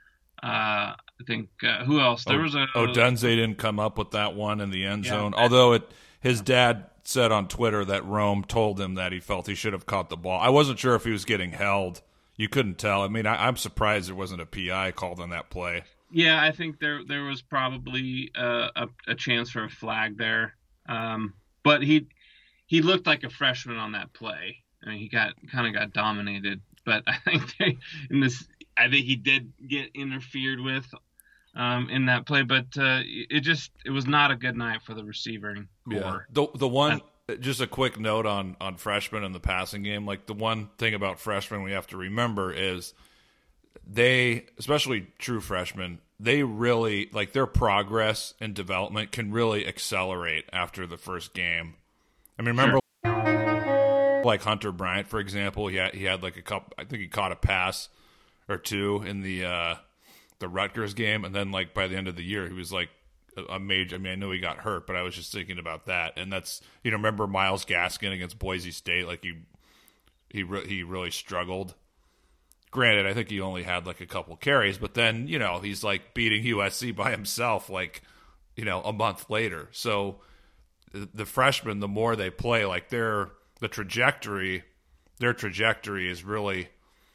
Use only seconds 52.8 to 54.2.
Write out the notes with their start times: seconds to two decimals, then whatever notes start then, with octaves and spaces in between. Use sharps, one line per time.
53.05 A2 F4
53.25 D#4
53.46 D#4
53.67 C#4